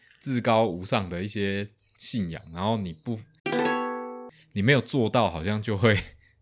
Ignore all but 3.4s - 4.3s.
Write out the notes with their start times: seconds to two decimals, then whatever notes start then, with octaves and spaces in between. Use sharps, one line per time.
3.46 G4
3.52 B3
3.59 A4
3.65 C#5